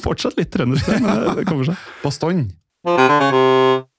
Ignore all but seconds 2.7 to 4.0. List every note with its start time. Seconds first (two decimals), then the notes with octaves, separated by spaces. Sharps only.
2.86 F3
2.97 C3
3.08 D3
3.20 C#3
3.31 C3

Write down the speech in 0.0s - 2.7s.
Fortsatt litt trøndersk men det- kommer seg. Bastogne.